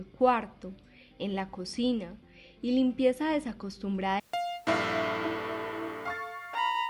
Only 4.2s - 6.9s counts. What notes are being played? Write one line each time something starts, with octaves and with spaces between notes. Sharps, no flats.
F5
A#1 G2 E4 A4 E5 F5
E4
F5 C#6 A6
A#5 B5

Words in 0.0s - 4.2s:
cuarto, en la cocina y limpieza desacostumbrada